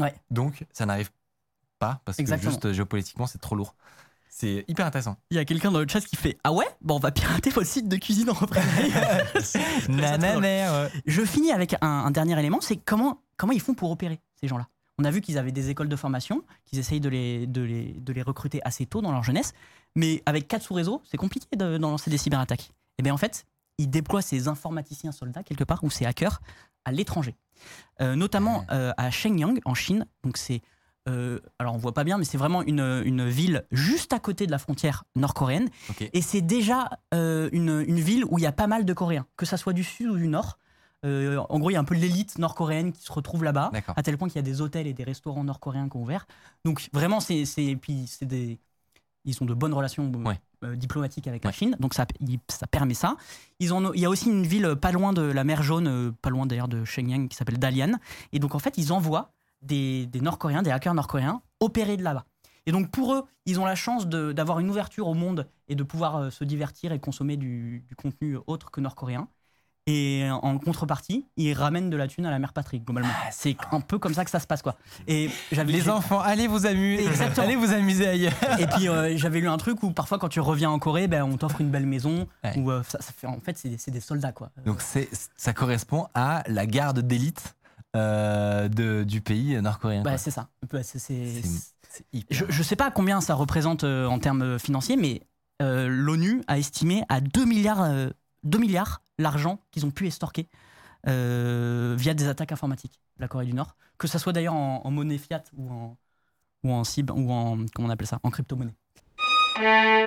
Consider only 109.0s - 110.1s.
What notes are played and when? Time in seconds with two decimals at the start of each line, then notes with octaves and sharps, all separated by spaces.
109.21 D#6
109.59 A3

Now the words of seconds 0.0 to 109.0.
Ouais. Donc, ça n'arrive pas parce Exactement. que juste euh, géopolitiquement, c'est trop lourd. C'est hyper intéressant. Il y a quelqu'un dans le chat qui fait Ah ouais? Bon, on va pirater votre site de cuisine en ouais. Je finis avec un, un dernier élément c'est comment, comment ils font pour opérer, ces gens-là? On a vu qu'ils avaient des écoles de formation, qu'ils essayent de les, de, les, de les recruter assez tôt dans leur jeunesse, mais avec quatre sous-réseaux, c'est compliqué de, d'en lancer des cyberattaques. Et bien en fait, ils déploient ces informaticiens soldats quelque part, ou ces hackers, à l'étranger. Euh, notamment euh, à Shenyang, en Chine. Donc c'est. euh, alors on voit pas bien, mais c'est vraiment une, une ville juste à côté de la frontière nord-coréenne. Et c'est déjà une, une ville où il y a pas mal de Coréens, que ça soit du sud ou du nord. Euh, en gros, il y a un peu l'élite nord-coréenne qui se retrouve là-bas, à tel point qu'il y a des hôtels et des restaurants nord-coréens qui ont ouvert. Donc vraiment, c'est c'est- puis c'est des ils ont de bonnes relations euh, Ouais. euh, diplomatiques avec la. Chine, donc ça, il- ça permet ça. Ils ont, il y a aussi une ville pas loin de la mer Jaune, pas loin d'ailleurs de Shenyang, qui s'appelle Dalian. Et donc en fait, ils envoient des, des Nord-Coréens, des hackers nord-coréens, opérer de là-bas. Et donc pour eux, ils ont la chance de- d'avoir une ouverture au monde et de pouvoir se divertir et consommer du, du contenu autre que nord-coréen. Et en contrepartie, ils ramènent de la thune à la mère patrie, globalement. c'est un peu comme ça que ça se passe, quoi. Et j'avais Les enfants, allez vous amuser, Exactement. allez vous amuser ailleurs. et puis euh, j'avais lu un truc où parfois quand tu reviens en Corée, ben, on t'offre une belle maison. Ouais. Euh, ça, ça fait, en fait, c'est des- soldats quoi. Donc ça correspond à la garde d'élite euh, de, du pays nord-coréen. Bah, c'est ça. C'est- je, je sais pas combien ça représente euh, en termes financiers, mais euh, l'ONU a estimé à 2 milliards, euh, 2 milliards l'argent qu'ils ont pu estorquer euh, via des attaques informatiques, la Corée du Nord. Que ça soit d'ailleurs en, monnaie fiat ou en, ou en cible, ou en, comment on appelle ça, en crypto-monnaie.